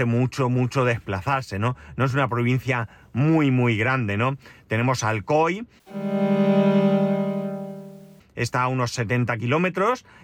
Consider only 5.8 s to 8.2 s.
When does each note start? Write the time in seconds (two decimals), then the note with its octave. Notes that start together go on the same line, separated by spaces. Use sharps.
5.91 D#3 G3 G#3